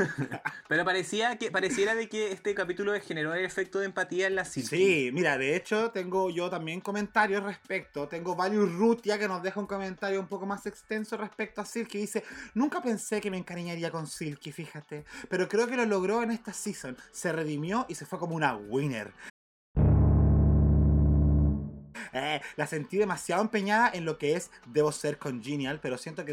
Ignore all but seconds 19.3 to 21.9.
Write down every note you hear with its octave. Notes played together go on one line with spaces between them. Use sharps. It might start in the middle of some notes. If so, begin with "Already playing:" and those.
D2 G#2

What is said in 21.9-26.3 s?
Eh, la sentí demasiado empeñada en lo que es Debo ser congenial, pero siento que